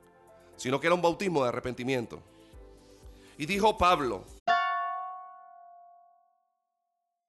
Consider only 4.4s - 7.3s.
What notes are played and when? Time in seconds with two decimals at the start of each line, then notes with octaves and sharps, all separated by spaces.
4.47 F5 F#5 C#6 F6 A6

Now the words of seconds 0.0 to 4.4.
sino que era un bautismo de arrepentimiento. Y dijo Pablo,